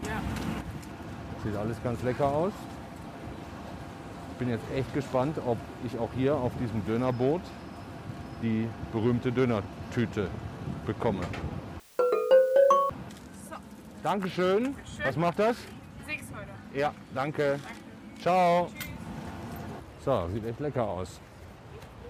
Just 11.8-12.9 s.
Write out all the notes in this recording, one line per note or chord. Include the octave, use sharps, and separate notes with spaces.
B4
A4
C5
C#5
C#6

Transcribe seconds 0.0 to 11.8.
Ja. Sieht alles ganz lecker aus. Ich bin jetzt echt gespannt, ob ich auch hier auf diesem Dönerboot die berühmte Dönertüte bekomme.